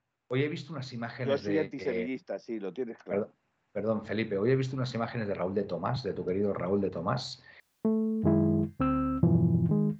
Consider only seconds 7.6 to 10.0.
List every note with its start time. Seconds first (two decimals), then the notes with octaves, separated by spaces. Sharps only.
7.85 A3
8.23 F#2 D#3 G#3 E4
8.80 D2 C4 E6
9.23 E2 G2 B2 E3 F3
9.69 D#3 G#3